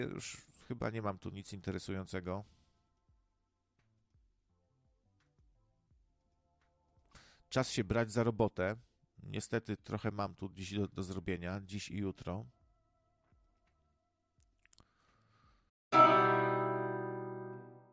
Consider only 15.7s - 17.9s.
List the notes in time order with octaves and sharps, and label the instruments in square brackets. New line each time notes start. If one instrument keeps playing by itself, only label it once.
[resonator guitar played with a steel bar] B2 G3 D#4 E4 F#5